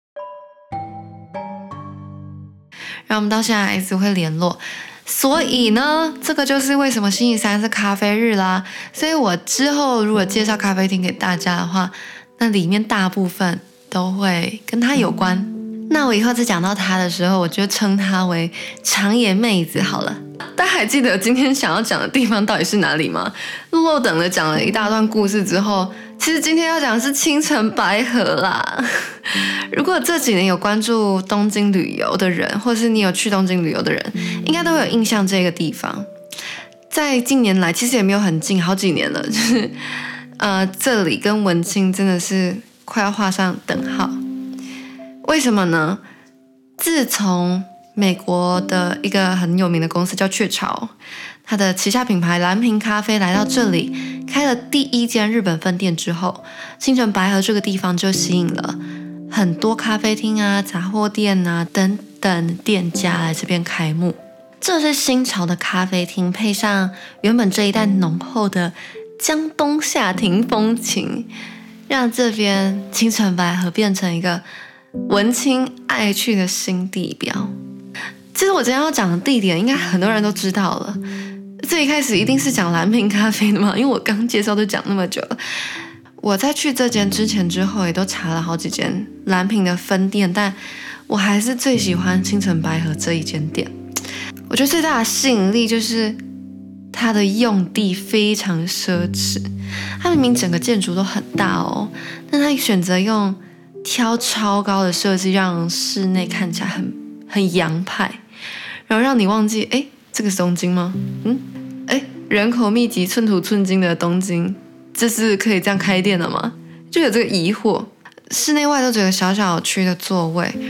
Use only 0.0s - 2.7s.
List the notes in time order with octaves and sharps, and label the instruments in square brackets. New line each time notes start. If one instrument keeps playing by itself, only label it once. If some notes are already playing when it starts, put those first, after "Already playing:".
[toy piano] D5 B5
[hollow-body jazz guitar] G#2 E3 [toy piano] G5
[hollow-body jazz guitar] G3 [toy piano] D5 G#5 A#5
[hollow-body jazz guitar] G2 D3 [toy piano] C#6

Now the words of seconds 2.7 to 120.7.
然后我们到现在还是会联络，所以呢，这个就是为什么星期三是咖啡日啦。所以我之后如果介绍咖啡厅给大家的话，那里面大部分都会跟他有关。那我以后再讲到他的时候，我就称他为长野妹子好了。大家还记得今天想要讲的地方到底是哪里吗？落等了讲了一大段故事之后。其实今天要讲的是青城白河啦。如果这几年有关注东京旅游的人，或是你有去东京旅游的人，应该都会有印象这个地方。在近年来，其实也没有很近，好几年了，就是呃，这里跟文青真的是快要画上等号。为什么呢？自从美国的一个很有名的公司叫雀巢，它的旗下品牌蓝瓶咖啡来到这里，开了第一间日本分店之后，青城白河这个地方就吸引了很多咖啡厅啊、杂货店啊等等店家来这边开幕。这是新潮的咖啡厅，配上原本这一带浓厚的江东夏庭风情，让这边青城白河变成一个文青爱去的新地标。其实我今天要讲的地点，应该很多人都知道了。最一开始一定是讲蓝瓶咖啡的嘛， 因为我刚介绍都讲那么久了。我在去这间之前之后，也都查了好几间蓝瓶的分店，但我还是最喜欢青城白河这一间店。我觉得最大的吸引力就是它的用地非常奢侈，它明明整个建筑都很大哦，但它选择用挑超高的设计，让室内看起来很很洋派。然后让你忘记，哎，这个是东京吗？嗯，哎，人口密集、寸土寸金的东京，这是可以这样开店的吗？就有这个疑惑。室内外都只有小小区的座位，